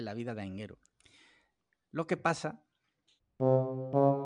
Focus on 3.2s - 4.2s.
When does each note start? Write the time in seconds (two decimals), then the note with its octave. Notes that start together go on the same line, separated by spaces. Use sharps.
3.40 C3
3.93 C#3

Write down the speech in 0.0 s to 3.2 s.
la vida de Engueru. Lo que pasa